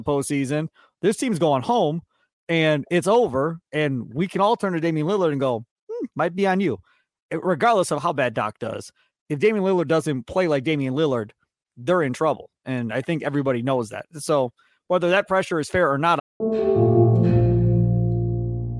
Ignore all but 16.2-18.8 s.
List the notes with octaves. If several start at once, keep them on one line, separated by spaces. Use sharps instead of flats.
A3
G4
A#2
A#2
F3
A#1
F3
F3